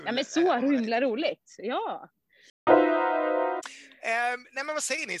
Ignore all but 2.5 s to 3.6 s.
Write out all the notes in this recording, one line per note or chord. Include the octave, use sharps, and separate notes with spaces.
D#4 F4 F#4 B4 C5 E5